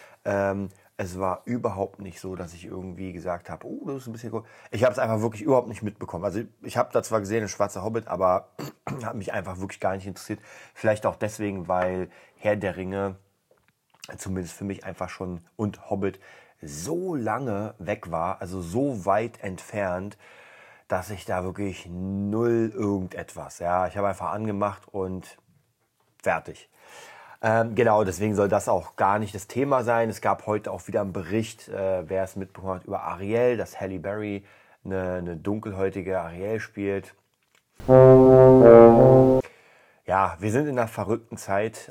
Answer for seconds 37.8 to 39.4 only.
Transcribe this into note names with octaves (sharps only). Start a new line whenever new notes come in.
C3
C3
A#2
C3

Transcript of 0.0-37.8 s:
ähm, es war überhaupt nicht so, dass ich irgendwie gesagt habe, oh, das ist ein bisschen cool. Ich habe es einfach wirklich überhaupt nicht mitbekommen. Also ich habe da zwar gesehen, ein schwarzer Hobbit, aber hat mich einfach wirklich gar nicht interessiert. Vielleicht auch deswegen, weil Herr der Ringe, zumindest für mich einfach schon, und Hobbit so lange weg war, also so weit entfernt, dass ich da wirklich null irgendetwas, ja, ich habe einfach angemacht und fertig. Ähm, genau, deswegen soll das auch gar nicht das Thema sein. Es gab heute auch wieder einen Bericht, äh, wer es mitbekommen hat, über Ariel, dass Halle Berry eine, eine dunkelhäutige Ariel spielt.